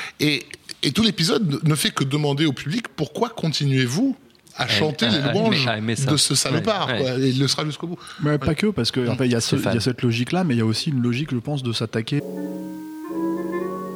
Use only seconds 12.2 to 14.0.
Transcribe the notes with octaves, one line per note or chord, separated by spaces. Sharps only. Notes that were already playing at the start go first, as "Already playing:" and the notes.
Already playing: D2 C#3 F#3
D4
D#4
F4
D#2 C#3 F#3 E4
F4
E4
F4
F#4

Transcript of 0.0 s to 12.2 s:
Et, et tout l'épisode ne fait que demander au public pourquoi continuez-vous à chanter à- les à louanges aimer- à aimer ça. de ce salopard. Ouais, quoi. ouais. Et il le sera jusqu'au bout. Mais pas que, parce que en fait, il y, a ce- y cette logique-là, mais il y a aussi une logique, je pense, de s'attaquer.